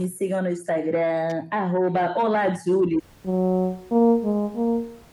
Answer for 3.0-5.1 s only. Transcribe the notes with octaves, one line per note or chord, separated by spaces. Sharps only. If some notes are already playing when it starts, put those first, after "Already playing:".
F#3
A#3
G#3
A#3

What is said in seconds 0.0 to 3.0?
Me sigam no Instagram, arroba Olá, Julie.